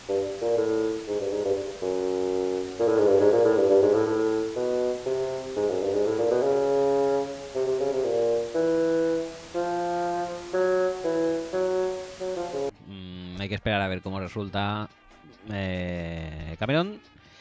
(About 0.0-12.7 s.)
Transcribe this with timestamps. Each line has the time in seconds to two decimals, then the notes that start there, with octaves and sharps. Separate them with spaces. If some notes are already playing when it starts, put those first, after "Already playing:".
0.09 G2
0.42 A#2
0.57 A2
1.08 G#2
1.21 G2
1.32 G#2
1.45 G2
1.82 F#2
2.79 A#2
2.88 A2
2.98 G#2
3.08 G2
3.20 G#2
3.32 A#2
3.45 A2
3.57 G2
3.70 G2
3.82 G#2
3.94 A2
4.07 A2
4.56 B2
5.06 C3
5.56 G#2
5.70 F#2
5.83 G2
5.93 G#2
6.06 A2
6.18 A#2
6.31 B2
6.43 C#3
7.55 C3
7.67 C3
7.80 C#3
7.93 C3
8.04 A#2
8.55 E3
9.55 F3
10.54 F#3
11.04 E3
11.53 F#3
12.20 F#3
12.36 F3
12.54 C#3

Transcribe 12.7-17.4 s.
Mm, hay que esperar a ver cómo resulta eh, Cameron.